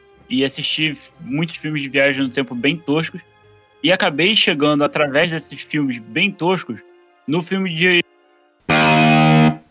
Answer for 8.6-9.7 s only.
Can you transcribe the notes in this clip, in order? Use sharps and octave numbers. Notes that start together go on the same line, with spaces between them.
D#2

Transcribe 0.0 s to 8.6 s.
e assisti muitos filmes de viagem no tempo bem toscos. E acabei chegando, através desses filmes bem toscos, no filme de,